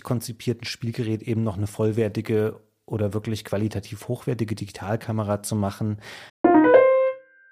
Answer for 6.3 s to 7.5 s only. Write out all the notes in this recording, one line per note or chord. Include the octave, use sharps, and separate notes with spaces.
F4
D#4
B4
C5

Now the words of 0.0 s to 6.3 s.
konzipierten Spielgerät eben noch eine vollwertige oder wirklich qualitativ hochwertige Digitalkamera zu machen.